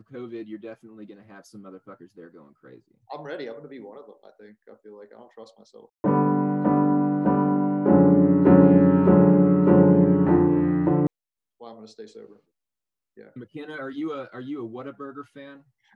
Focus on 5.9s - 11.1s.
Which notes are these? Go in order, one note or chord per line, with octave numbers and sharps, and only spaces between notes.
D3 G3 B3
D3 G3 B3
D3 G3 B3
F#2 D3 F3 G#3 C#4
F#2 D3 F3 G#3 C#4
F#2 D3 F3 G#3 C#4
F#2 D3 F3 G#3 C#4
F2 D3 F3
D3 F3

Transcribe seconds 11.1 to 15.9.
That's why I'm going to stay sober. Yeah. McKenna, are you a are you a Whataburger fan?